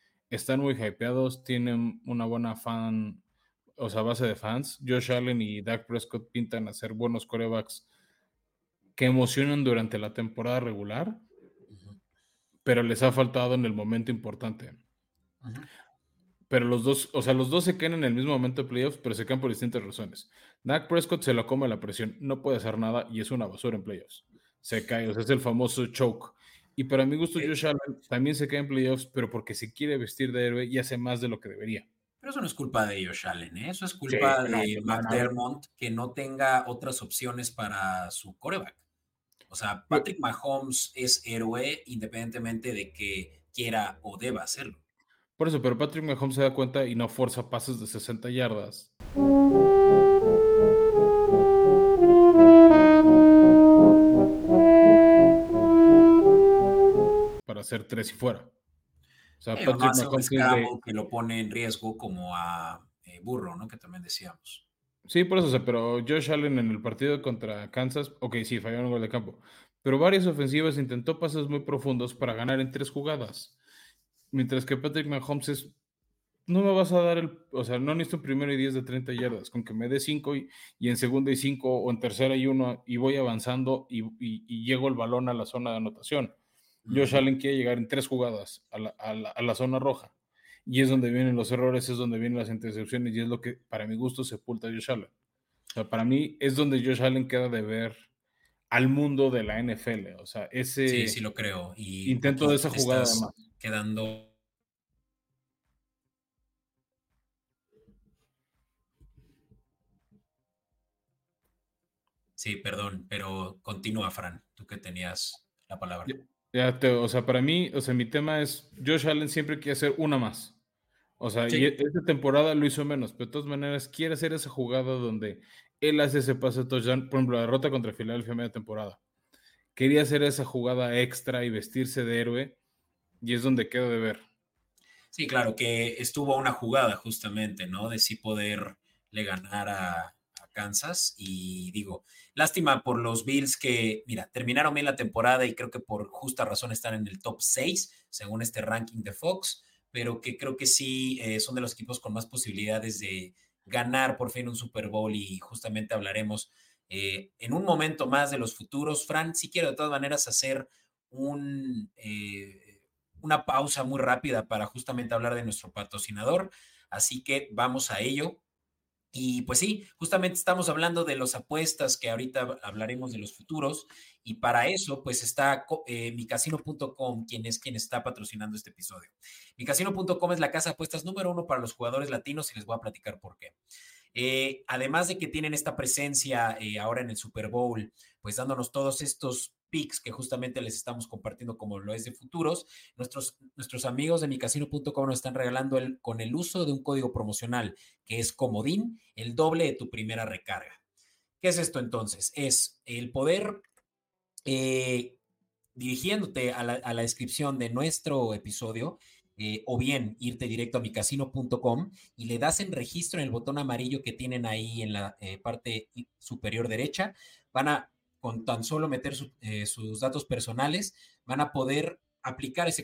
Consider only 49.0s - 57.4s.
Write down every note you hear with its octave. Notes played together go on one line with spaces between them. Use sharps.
B2 G3 C#4
C#3 E3 G3 G4
C#3 F3 G#3
A#2 F3 G#3 A4
A2 E3 G#3
C#3 E3 G#3 G#4
A2 F3 G#3 G4
D3 F#3
D3 G3 F4
A2 F#3 E4
A#2 F#3 D#4
A#2 F#3 D#4
B2 F#3
C3 F3 G#3
B2 G3
A2 F#3 E4
A2 F3 G#3
C#3 F#3
A2 F#3 E4
D3 G3
D3 F#3 G4
B2 G3
C3 F3 G#3 G#4